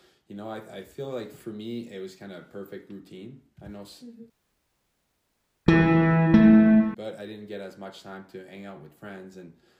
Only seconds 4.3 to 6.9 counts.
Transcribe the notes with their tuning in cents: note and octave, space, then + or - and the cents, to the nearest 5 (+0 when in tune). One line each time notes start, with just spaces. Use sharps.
E3 -10
A3 -15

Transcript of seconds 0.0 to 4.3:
you know I, I feel like for me it was kind of a perfect routine. I know, s Mhm.